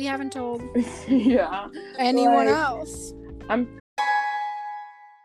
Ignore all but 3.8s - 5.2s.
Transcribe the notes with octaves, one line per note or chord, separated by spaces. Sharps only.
G#5 B5 C#6